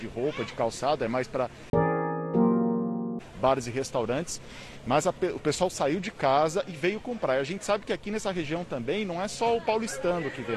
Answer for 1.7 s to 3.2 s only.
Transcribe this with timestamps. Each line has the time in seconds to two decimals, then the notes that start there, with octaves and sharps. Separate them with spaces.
1.73 E3 C4 C#4 G#4 A#4 D5
2.34 F#3 A#3 F4 G4 A#4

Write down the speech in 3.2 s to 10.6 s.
bares e restaurantes. Mas a, o pessoal saiu de casa e veio comprar. A gente sabe que aqui nessa região também não é só o paulistano que vem,